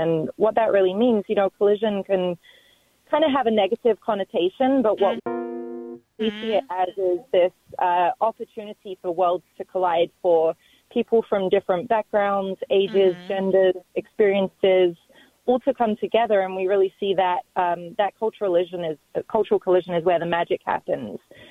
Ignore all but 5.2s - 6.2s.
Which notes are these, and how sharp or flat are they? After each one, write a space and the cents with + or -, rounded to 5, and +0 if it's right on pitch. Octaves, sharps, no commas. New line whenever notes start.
B3 +0 F4 +0 A#4 +0